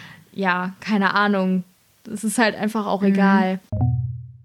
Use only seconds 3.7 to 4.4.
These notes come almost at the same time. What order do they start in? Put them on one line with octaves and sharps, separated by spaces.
G#2 F2 B2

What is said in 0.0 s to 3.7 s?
ja, keine Ahnung. Es ist halt einfach auch egal.